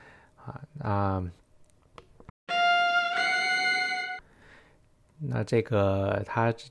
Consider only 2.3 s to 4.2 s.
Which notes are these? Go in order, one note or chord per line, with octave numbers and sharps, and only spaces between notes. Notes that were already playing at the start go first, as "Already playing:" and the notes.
F5
F#5 C7